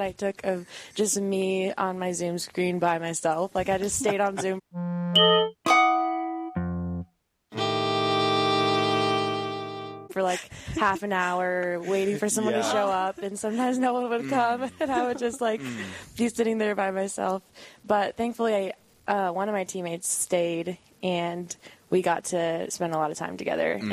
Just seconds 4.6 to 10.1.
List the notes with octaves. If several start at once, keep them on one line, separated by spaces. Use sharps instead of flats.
F3
A4 D#5 F#7 G7
E4 F#5 D6 D#6
F2
A2 D#3 G4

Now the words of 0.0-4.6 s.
I took of just me on my Zoom screen by myself. Like I just stayed on Zoom